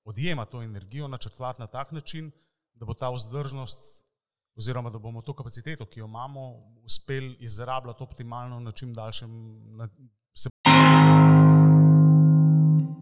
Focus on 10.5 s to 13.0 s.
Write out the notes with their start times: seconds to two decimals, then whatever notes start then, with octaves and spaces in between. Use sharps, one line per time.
10.66 D#3 C4 A#5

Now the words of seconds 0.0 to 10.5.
odjema to energijo, načrtovati na tak način, da bo ta vzdržnost oziroma da bomo to kapaciteto, ki jo imamo, uspeli izrabljati optimalno na čim daljšem, se